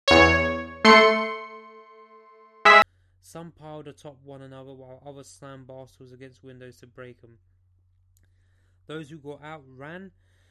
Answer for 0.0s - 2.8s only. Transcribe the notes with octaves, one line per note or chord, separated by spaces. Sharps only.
E2 C#5
A3 C6 C#7
G#3 E5 B6